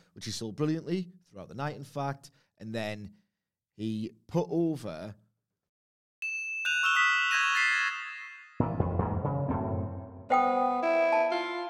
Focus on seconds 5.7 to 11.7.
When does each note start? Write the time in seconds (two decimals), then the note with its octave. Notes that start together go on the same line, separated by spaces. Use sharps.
6.22 E7
6.65 F#6 G6 D#7 F7
6.83 C#6 E6 F6 E7 G7
6.95 D#6 B6
7.31 C#6 G6 G#6 A#6 D#7
7.55 A6 B6 C7
8.60 A#2 E3
8.80 F2
8.99 E2 G#2 A#3
9.24 C#3
9.48 F#2 A2 C4
10.30 B3 C5 G5 D#6
10.83 E4
11.13 A5
11.31 F4